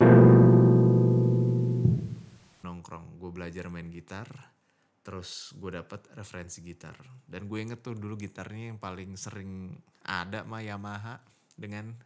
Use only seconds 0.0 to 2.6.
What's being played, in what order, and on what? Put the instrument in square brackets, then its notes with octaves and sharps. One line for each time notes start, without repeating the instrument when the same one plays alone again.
[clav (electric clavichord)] B2 E3 F3 G3 A3 A#3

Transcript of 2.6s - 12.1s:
nongkrong. Gue belajar main gitar. Terus gue dapet referensi gitar. Dan gue inget tuh dulu gitarnya yang paling sering ada mah Yamaha. Dengan